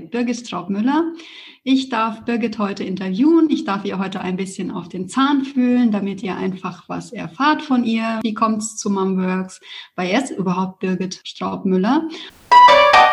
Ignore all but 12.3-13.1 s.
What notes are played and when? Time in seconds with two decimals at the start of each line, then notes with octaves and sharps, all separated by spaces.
12.52 B5
12.68 C#5 D5 D6
12.93 D#5 F#5 A5 D6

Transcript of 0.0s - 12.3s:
Birgit Straubmüller. Ich darf Birgit heute interviewen. Ich darf ihr heute ein bisschen auf den Zahn fühlen, damit ihr einfach was erfahrt von ihr. Wie kommt es zu Momworks? Wer ist überhaupt Birgit Straubmüller?